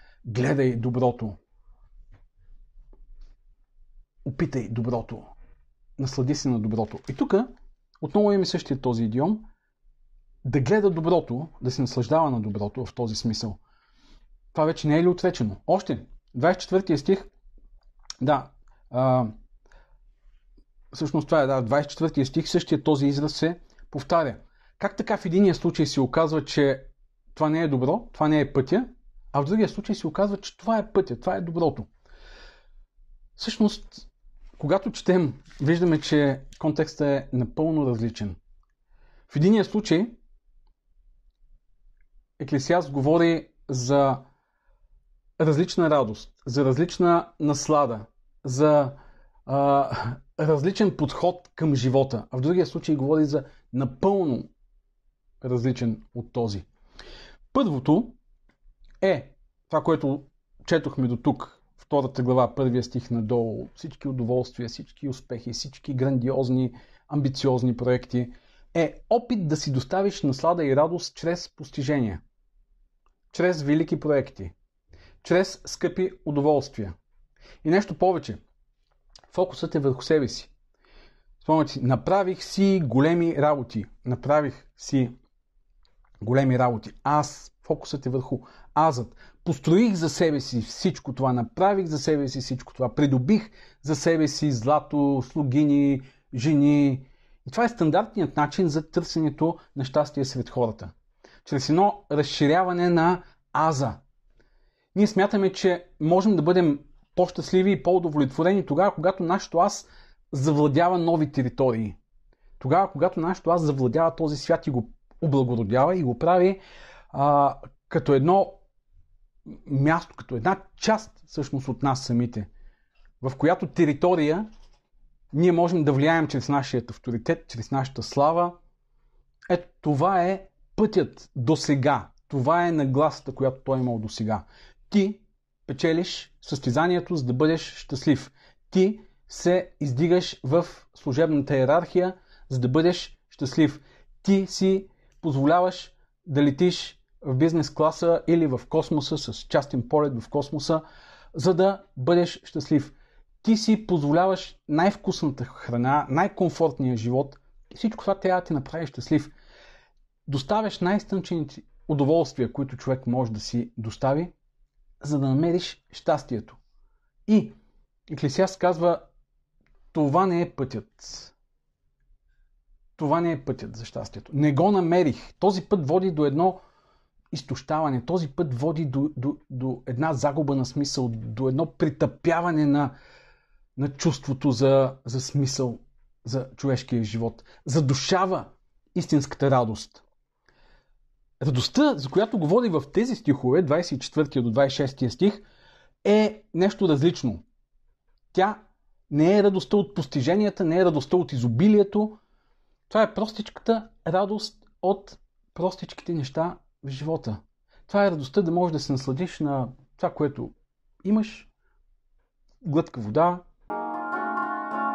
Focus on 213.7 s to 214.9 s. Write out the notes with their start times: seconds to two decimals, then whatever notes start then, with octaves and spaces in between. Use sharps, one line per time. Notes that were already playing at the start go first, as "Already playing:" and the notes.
Already playing: F#3 A#3 D#4 G#4
213.94 F4
214.12 A3 C#4 F4 F#4
214.37 F4
214.42 F#4
214.71 A3 C#4 F4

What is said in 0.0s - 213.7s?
Гледай доброто. Опитай доброто. Наслади се на доброто. И тук отново имаме същия този идиом. Да гледа доброто, да се наслаждава на доброто в този смисъл. Това вече не е ли отречено? Още, 24 стих, да, а, всъщност това е, да, 24 стих, същия този израз се повтаря. Как така в единия случай се оказва, че това не е добро, това не е пътя, а в другия случай се оказва, че това е пътя, това е доброто. Всъщност, когато четем, виждаме, че контекстът е напълно различен. В единия случай Еклесиаст говори за различна радост, за различна наслада, за а, различен подход към живота. А в другия случай говори за напълно различен от този. Първото е това, което четохме до тук втората глава, първия стих надолу, всички удоволствия, всички успехи, всички грандиозни, амбициозни проекти, е опит да си доставиш наслада и радост чрез постижения, чрез велики проекти, чрез скъпи удоволствия. И нещо повече. Фокусът е върху себе си. Спомняте направих си големи работи. Направих си големи работи. Аз, фокусът е върху азът. Построих за себе си всичко това, направих за себе си всичко това, придобих за себе си злато, слугини, жени. И това е стандартният начин за търсенето на щастие сред хората. Чрез едно разширяване на аза. Ние смятаме, че можем да бъдем по-щастливи и по-удовлетворени тогава, когато нашето аз завладява нови територии. Тогава, когато нашето аз завладява този свят и го облагородява и го прави а, като едно място, като една част всъщност от нас самите, в която територия ние можем да влияем чрез нашия авторитет, чрез нашата слава. Ето това е пътят до сега. Това е нагласата, която той е имал до сега. Ти печелиш състезанието, за да бъдеш щастлив. Ти се издигаш в служебната иерархия, за да бъдеш щастлив. Ти си позволяваш да летиш в бизнес класа или в космоса с частен полет в космоса, за да бъдеш щастлив. Ти си позволяваш най-вкусната храна, най-комфортния живот и всичко това трябва да ти направи щастлив. Доставяш най-стънчените удоволствия, които човек може да си достави, за да намериш щастието. И Еклесиаст казва, това не е пътят. Това не е пътят за щастието. Не го намерих. Този път води до едно изтощаване. Този път води до, до, до една загуба на смисъл, до едно притъпяване на, на чувството за, за смисъл за човешкия живот. Задушава истинската радост. Радостта, за която говори в тези стихове, 24 до 26 стих, е нещо различно. Тя не е радостта от постиженията, не е радостта от изобилието. Това е простичката радост от простичките неща в живота. Това е радостта да можеш да се насладиш на това, което имаш, глътка вода,